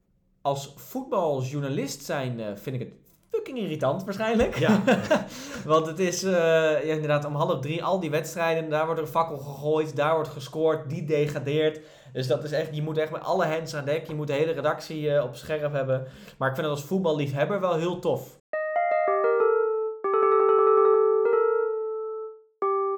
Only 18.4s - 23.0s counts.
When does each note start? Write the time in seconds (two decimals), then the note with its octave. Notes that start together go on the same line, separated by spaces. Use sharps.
18.53 D#5
18.76 F5
18.91 D#5
19.08 G4
19.24 A#4
19.40 A4
20.04 G4
20.14 A4
20.23 G4
20.32 A4
20.40 G4
20.49 A4
20.59 G4
20.67 A4
20.77 G4
20.85 A4
20.94 G4
21.25 A#4
21.33 A4
22.62 G4